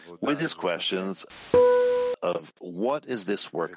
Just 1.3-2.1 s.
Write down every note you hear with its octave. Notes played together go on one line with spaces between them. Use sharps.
B4